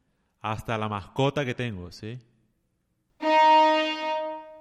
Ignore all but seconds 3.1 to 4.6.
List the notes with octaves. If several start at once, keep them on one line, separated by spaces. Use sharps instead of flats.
D#4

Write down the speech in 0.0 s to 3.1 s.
hasta la mascota que tengo, ¿sí?